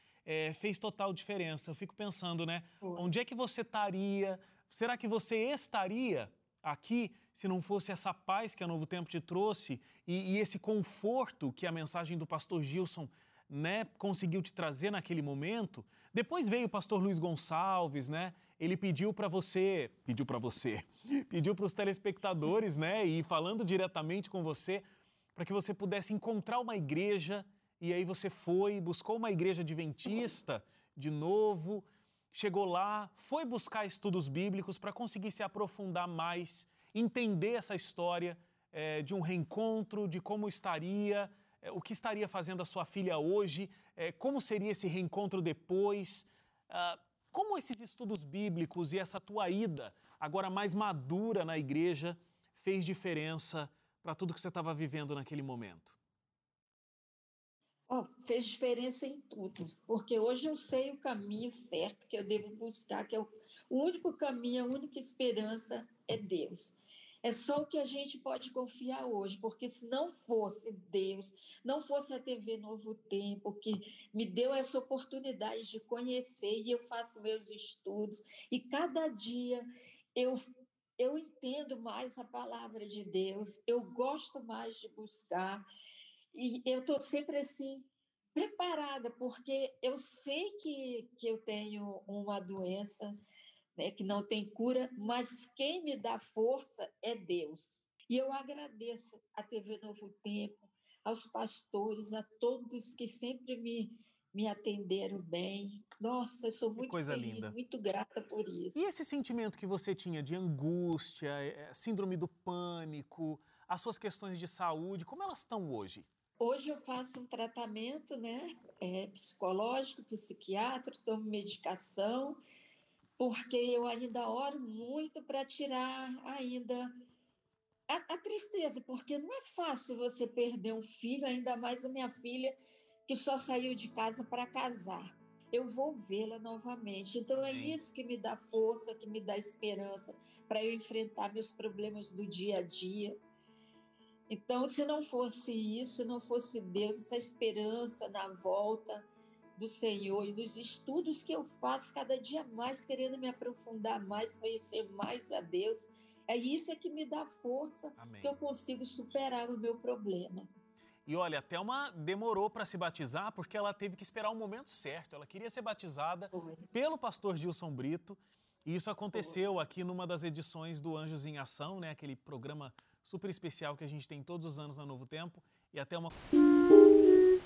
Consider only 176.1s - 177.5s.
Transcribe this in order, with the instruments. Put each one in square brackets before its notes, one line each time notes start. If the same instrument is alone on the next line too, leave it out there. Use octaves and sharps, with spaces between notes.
[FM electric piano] D4 [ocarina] F4
[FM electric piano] D#4 G4 G#4
[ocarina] F#4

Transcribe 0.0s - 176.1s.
é, fez total diferença. Eu fico pensando, né? Onde é que você estaria? Será que você estaria aqui se não fosse essa paz que a Novo Tempo te trouxe e, e esse conforto que a mensagem do pastor Gilson né, conseguiu te trazer naquele momento. Depois veio o pastor Luiz Gonçalves, né? Ele pediu para você, pediu para você, pediu para os telespectadores, né, e falando diretamente com você, para que você pudesse encontrar uma igreja. E aí você foi, buscou uma igreja adventista de novo, chegou lá, foi buscar estudos bíblicos para conseguir se aprofundar mais, entender essa história é, de um reencontro, de como estaria, é, o que estaria fazendo a sua filha hoje, é, como seria esse reencontro depois. Ah, como esses estudos bíblicos e essa tua ida, agora mais madura na igreja, fez diferença para tudo que você estava vivendo naquele momento? Oh, fez diferença em tudo, porque hoje eu sei o caminho certo que eu devo buscar, que é o, o único caminho, a única esperança é Deus. É só o que a gente pode confiar hoje, porque se não fosse Deus, não fosse a TV Novo Tempo, que me deu essa oportunidade de conhecer, e eu faço meus estudos, e cada dia eu, eu entendo mais a palavra de Deus, eu gosto mais de buscar, e eu estou sempre assim, preparada, porque eu sei que, que eu tenho uma doença né, que não tem cura, mas quem me dá força é Deus. E eu agradeço a TV Novo Tempo, aos pastores, a todos que sempre me, me atenderam bem. Nossa, eu sou muito feliz, linda. muito grata por isso. E esse sentimento que você tinha de angústia, eh, síndrome do pânico, as suas questões de saúde, como elas estão hoje? Hoje eu faço um tratamento né, é, psicológico, psiquiátrico, tomo medicação, porque eu ainda oro muito para tirar ainda a, a, tristeza, porque não é fácil você perder um filho, ainda mais a minha filha, que só saiu de casa para casar. Eu vou vê-la novamente. Então é isso que me dá força, que me dá esperança para eu enfrentar meus problemas do dia a dia então, se não fosse isso, se não fosse Deus, essa esperança na volta do Senhor e dos estudos que eu faço cada dia mais, querendo me aprofundar mais, conhecer mais a Deus, é isso é que me dá força Amém. que eu consigo superar o meu problema. E olha, a Thelma demorou para se batizar porque ela teve que esperar o momento certo. Ela queria ser batizada Foi. pelo pastor Gilson Brito. E isso aconteceu Foi. aqui numa das edições do Anjos em Ação, né? aquele programa super especial que a gente tem todos os anos na Novo Tempo, e a Thelma